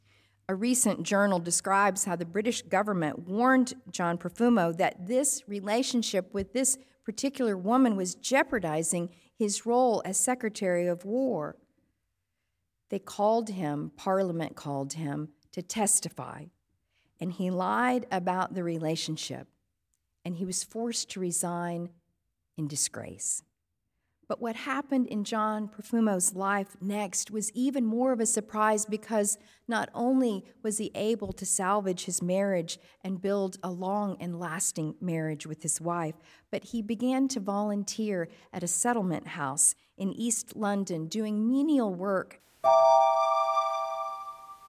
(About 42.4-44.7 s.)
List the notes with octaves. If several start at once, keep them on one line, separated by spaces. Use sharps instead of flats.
E5 G5 A#5 D6